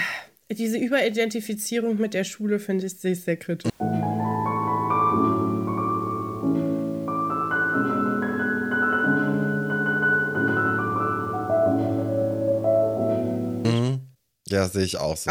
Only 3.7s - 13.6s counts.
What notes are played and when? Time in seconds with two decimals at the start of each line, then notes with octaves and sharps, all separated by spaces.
3.80 A2 E3 A3 F#5
4.03 G#5
4.20 A5
4.24 B5
4.46 C#6
4.67 B5
4.90 D6
5.12 A2 F#3 A3 C#4
5.67 C#6
5.77 D6
6.43 E3 A3 C#4
7.08 D6
7.30 E6
7.51 F#6
7.73 B2 G#3 C#4 E6
7.90 E6
8.06 E6
8.22 G#6
8.39 F#6
8.71 F#6
8.82 E6
8.92 F#6
9.04 D3 G#3 C#4
9.70 F#6
9.86 F#6
10.02 F#6
10.35 A2 F#3 C#4 F#6
10.48 F#6
10.57 E6
10.79 D6
10.96 D6
11.00 E6
11.33 F#5
11.50 E5
11.66 A2 F#3 A3 C#4 D5
11.98 C#5
12.31 C#5
12.48 C#5
12.64 E5
12.80 A4
12.97 A2 F#3 B3 E5